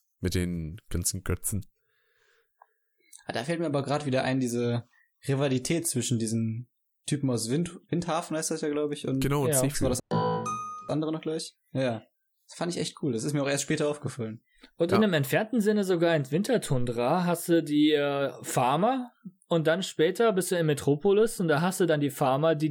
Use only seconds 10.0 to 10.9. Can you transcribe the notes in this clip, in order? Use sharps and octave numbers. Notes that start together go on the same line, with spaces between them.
A1
D#6